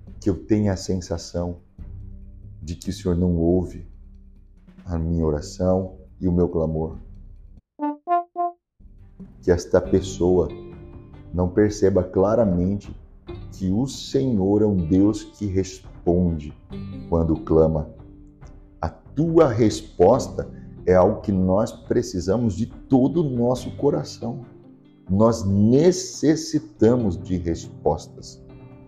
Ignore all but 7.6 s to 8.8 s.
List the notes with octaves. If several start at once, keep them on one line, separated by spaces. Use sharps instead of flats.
D4
F4
F4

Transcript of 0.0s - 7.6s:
que eu tenha a sensação de que o Senhor não ouve a minha oração e o meu clamor.